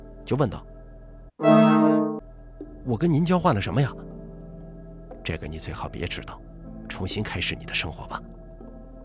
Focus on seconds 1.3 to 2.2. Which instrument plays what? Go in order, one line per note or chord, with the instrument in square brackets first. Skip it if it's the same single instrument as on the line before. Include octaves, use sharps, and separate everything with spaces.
[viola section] D#3 A3 D#4 E5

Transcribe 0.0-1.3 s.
就问道